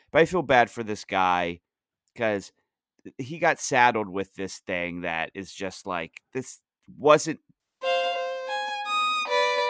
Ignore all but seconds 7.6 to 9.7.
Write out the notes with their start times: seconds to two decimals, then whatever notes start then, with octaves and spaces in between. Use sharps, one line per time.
7.83 C5 F5
8.14 C5
8.48 G#5
8.87 D#6
9.28 B4 D5